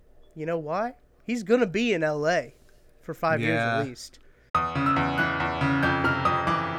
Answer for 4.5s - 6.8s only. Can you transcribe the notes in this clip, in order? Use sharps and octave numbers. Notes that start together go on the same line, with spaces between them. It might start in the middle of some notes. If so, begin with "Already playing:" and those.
E2 D#6
C#3
E6
E2
E3 F#6
E2
C#3
F2 G6
C3 F6
F2 D#6
E3 D6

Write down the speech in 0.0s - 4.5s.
You know why? He's gonna be in LA for five years at least.